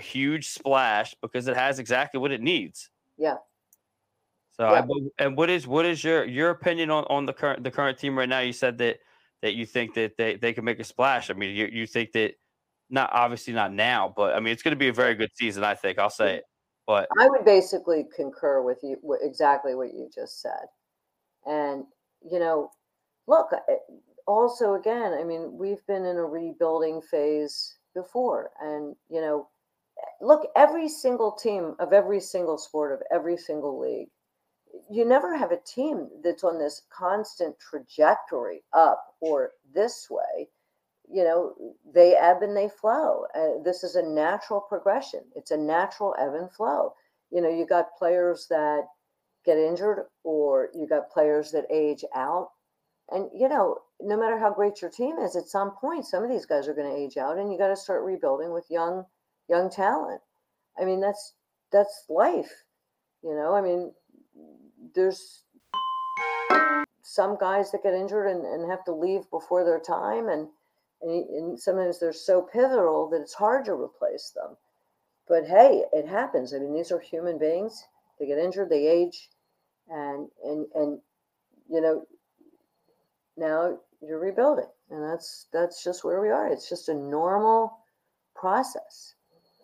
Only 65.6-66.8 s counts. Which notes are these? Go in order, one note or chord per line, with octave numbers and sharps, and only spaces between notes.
C6
A#4 G5 G#5 C#7
D4 D#4 F#4 E6 G6 A#6 C7